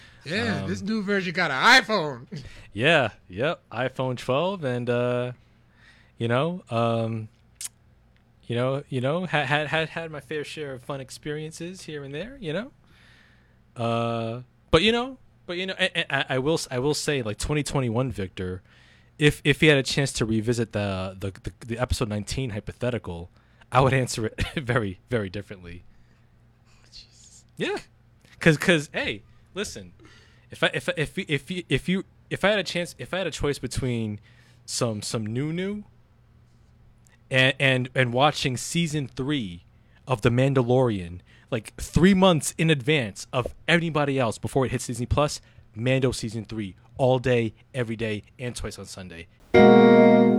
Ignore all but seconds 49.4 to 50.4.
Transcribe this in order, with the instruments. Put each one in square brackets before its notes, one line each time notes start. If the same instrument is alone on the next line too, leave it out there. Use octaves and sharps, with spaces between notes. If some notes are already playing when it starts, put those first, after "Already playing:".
[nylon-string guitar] B2 [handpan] G#3 F#4 [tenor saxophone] A#3 [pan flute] D#5